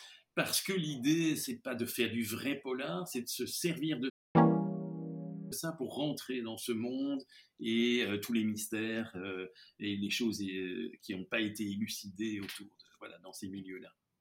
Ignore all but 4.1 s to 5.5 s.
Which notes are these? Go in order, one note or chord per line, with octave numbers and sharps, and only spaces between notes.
E3 G3 A#3 C#4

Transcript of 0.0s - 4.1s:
parce que l'idée, c'est pas de faire du vrai polar, c'est de se servir de